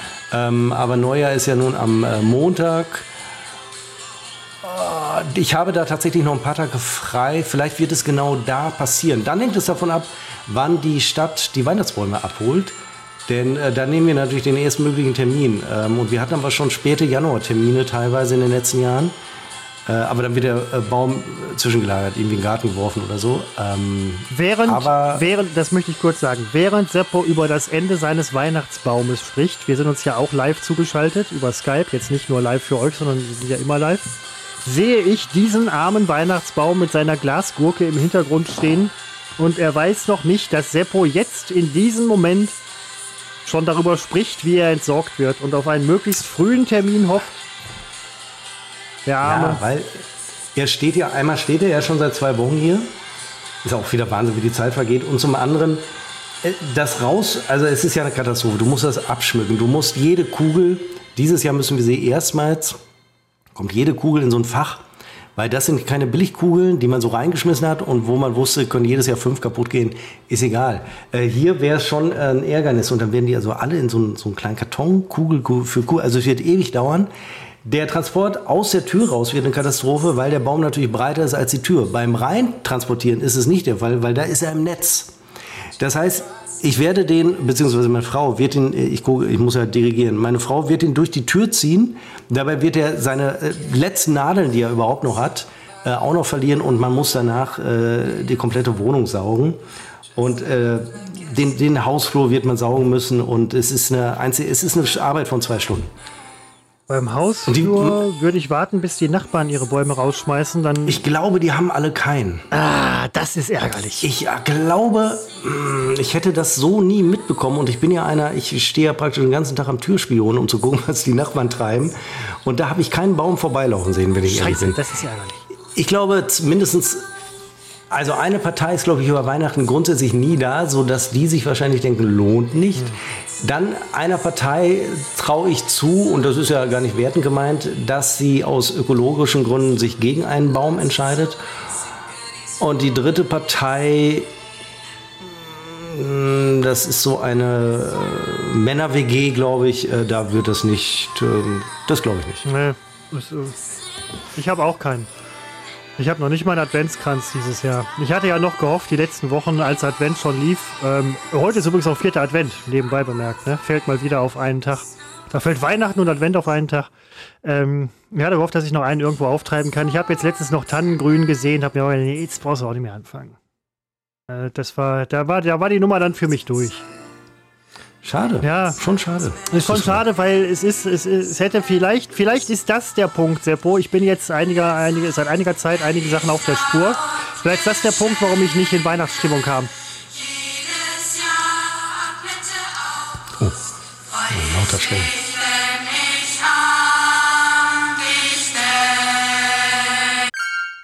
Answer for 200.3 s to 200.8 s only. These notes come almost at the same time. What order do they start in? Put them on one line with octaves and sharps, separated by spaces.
G6 C#7 F6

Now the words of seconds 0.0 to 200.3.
Ähm, aber Neujahr ist ja nun am äh, Montag. Äh, ich habe da tatsächlich noch ein paar Tage frei. Vielleicht wird es genau da passieren. Dann hängt es davon ab, wann die Stadt die Weihnachtsbäume abholt. Denn äh, da nehmen wir natürlich den erstmöglichen Termin. Ähm, und wir hatten aber schon späte Januartermine teilweise in den letzten Jahren. Äh, aber dann wird der äh, Baum zwischengelagert, irgendwie in den Garten geworfen oder so. Ähm, während, während, das möchte ich kurz sagen, während Seppo über das Ende seines Weihnachtsbaumes spricht, wir sind uns ja auch live zugeschaltet über Skype, jetzt nicht nur live für euch, sondern wir sind ja immer live, sehe ich diesen armen Weihnachtsbaum mit seiner Glasgurke im Hintergrund stehen und er weiß noch nicht, dass Seppo jetzt in diesem Moment schon darüber spricht, wie er entsorgt wird und auf einen möglichst frühen Termin hofft. Der Arme. Ja, weil er steht ja, einmal steht er ja schon seit zwei Wochen hier. Ist auch wieder Wahnsinn, wie die Zeit vergeht. Und zum anderen, äh, das raus, also es ist ja eine Katastrophe. Du musst das abschmücken. Du musst jede Kugel, dieses Jahr müssen wir sie erstmals, kommt jede Kugel in so ein Fach weil das sind keine Billigkugeln, die man so reingeschmissen hat und wo man wusste, können jedes Jahr fünf kaputt gehen. Ist egal. Äh, hier wäre es schon ein Ärgernis und dann werden die also alle in so, so einen kleinen Karton, Kugel für Kugel. Also es wird ewig dauern. Der Transport aus der Tür raus wird eine Katastrophe, weil der Baum natürlich breiter ist als die Tür. Beim Reintransportieren ist es nicht der Fall, weil da ist er im Netz. Das heißt, ich werde den, beziehungsweise meine Frau wird ihn, ich, gucke, ich muss ja dirigieren, meine Frau wird ihn durch die Tür ziehen. Dabei wird er seine äh, letzten Nadeln, die er überhaupt noch hat, äh, auch noch verlieren und man muss danach äh, die komplette Wohnung saugen. Und äh, den, den Hausflur wird man saugen müssen und es ist eine, es ist eine Arbeit von zwei Stunden. Beim Hausflur würde ich warten, bis die Nachbarn ihre Bäume rausschmeißen. Dann ich glaube, die haben alle keinen. Ah, das ist ärgerlich. Ich äh, glaube, hm, ich hätte das so nie mitbekommen. Und ich bin ja einer, ich stehe ja praktisch den ganzen Tag am Türspion, um zu gucken, was die Nachbarn treiben. Und da habe ich keinen Baum vorbeilaufen sehen, wenn ich Scheiße, ehrlich bin. das ist ärgerlich. Ich glaube, mindestens also eine Partei ist, glaube ich, über Weihnachten grundsätzlich nie da, sodass die sich wahrscheinlich denken, lohnt nicht. Dann einer Partei traue ich zu, und das ist ja gar nicht wertend gemeint, dass sie aus ökologischen Gründen sich gegen einen Baum entscheidet. Und die dritte Partei, hm, das ist so eine äh, Männer-WG, glaube ich, äh, da wird das nicht, äh, das glaube ich nicht. Nee, ich habe auch keinen. Ich habe noch nicht mal einen Adventskranz dieses Jahr. Ich hatte ja noch gehofft, die letzten Wochen, als Advent schon lief. Ähm, heute ist übrigens auch vierter Advent, nebenbei bemerkt. Ne? Fällt mal wieder auf einen Tag. Da fällt Weihnachten und Advent auf einen Tag. Ähm, ich hatte gehofft, dass ich noch einen irgendwo auftreiben kann. Ich habe jetzt letztens noch Tannengrün gesehen, habe mir aber nee, jetzt brauchst du auch nicht mehr anfangen. Äh, das war, da war, da war die Nummer dann für mich durch. Schade. Ja. Schon schade. Ist schon schade, weil es ist, es, es hätte vielleicht, vielleicht ist das der Punkt, Seppo. Ich bin jetzt einiger, einige, seit einiger Zeit einige Sachen auf der Spur. Vielleicht ist das der Punkt, warum ich nicht in Weihnachtsstimmung kam. Oh, lauter Stellen.